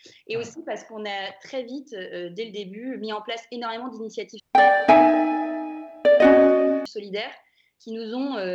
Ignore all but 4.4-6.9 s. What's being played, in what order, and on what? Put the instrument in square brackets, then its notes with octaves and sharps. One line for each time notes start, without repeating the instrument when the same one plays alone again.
[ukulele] D5 G5
D#4 E5 G#5
D5
C#4 F#4 D#5